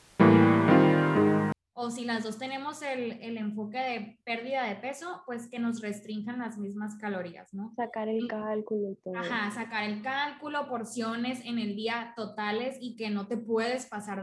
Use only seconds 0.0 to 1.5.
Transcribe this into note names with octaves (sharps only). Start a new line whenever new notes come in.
A2 E3 G3 A#3
D#3 G3 C4 F4
G#2 D#3 G#3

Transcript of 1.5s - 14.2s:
o si las dos tenemos el, el, enfoque de pérdida de peso, pues que nos restrinjan las mismas calorías, ¿no? Sacar el cálculo y todo. Ajá, sacar el cálculo, porciones en el día totales y que no te puedes pasar